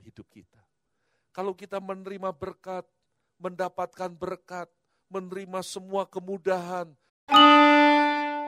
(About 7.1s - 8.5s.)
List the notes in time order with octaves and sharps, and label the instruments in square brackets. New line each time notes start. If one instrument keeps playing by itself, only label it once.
[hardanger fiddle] D4 [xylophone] G#5 D#6 F#7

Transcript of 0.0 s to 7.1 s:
hidup kita. Kalau kita menerima berkat, mendapatkan berkat, menerima semua kemudahan,